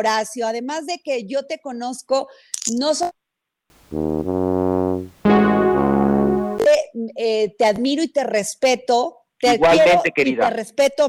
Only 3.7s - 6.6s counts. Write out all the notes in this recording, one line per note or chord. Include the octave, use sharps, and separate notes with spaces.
D#2
F#2
A1 G#3 F#4
C#2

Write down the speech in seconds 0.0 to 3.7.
Horacio? Además de que yo te conozco, no solo